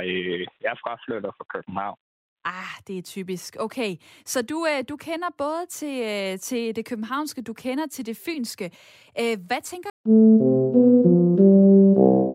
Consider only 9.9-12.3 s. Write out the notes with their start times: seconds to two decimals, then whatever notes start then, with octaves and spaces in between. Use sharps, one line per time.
10.07 A3
10.40 C3
10.74 B3
11.04 F3
11.38 G3
11.96 C2